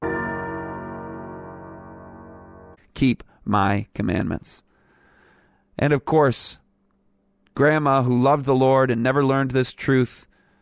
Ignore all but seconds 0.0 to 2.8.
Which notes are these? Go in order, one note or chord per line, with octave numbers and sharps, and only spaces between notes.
F#1 D#2 E4 F#4 A#4 A6